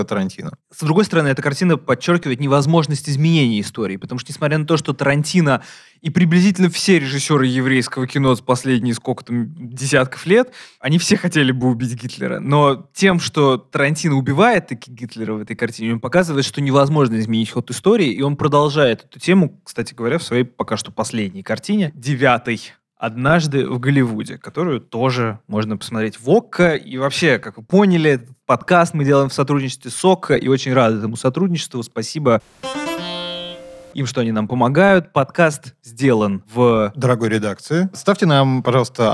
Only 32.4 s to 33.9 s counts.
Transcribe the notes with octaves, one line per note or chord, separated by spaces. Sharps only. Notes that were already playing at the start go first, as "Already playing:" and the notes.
C4
D4
E4
F3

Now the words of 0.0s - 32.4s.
Тарантино. С другой стороны, эта картина подчеркивает невозможность изменения истории, потому что, несмотря на то, что Тарантино и приблизительно все режиссеры еврейского кино с последние сколько там десятков лет, они все хотели бы убить Гитлера. Но тем, что Тарантино убивает таки Гитлера в этой картине, он показывает, что невозможно изменить ход истории, и он продолжает эту тему, кстати говоря, в своей пока что последней картине, девятой «Однажды в Голливуде», которую тоже можно посмотреть в ОККО. И вообще, как вы поняли, этот подкаст мы делаем в сотрудничестве с ОККО и очень рады этому сотрудничеству. Спасибо